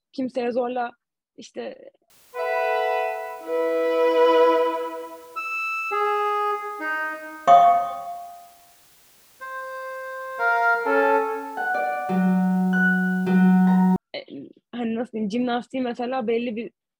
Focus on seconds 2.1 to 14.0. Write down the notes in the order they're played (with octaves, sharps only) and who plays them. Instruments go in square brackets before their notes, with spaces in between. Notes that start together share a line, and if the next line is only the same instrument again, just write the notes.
[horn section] A4 B4 E5 F#5 B5
[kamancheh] E4 B4
[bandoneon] E6
G#4
D#4
[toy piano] C#5 F5 G5 C#6 D#6
[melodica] C5
A#4 F5
[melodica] C#4 [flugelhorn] A4
[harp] F#5
D5
F#3
F#6
F#3
A#5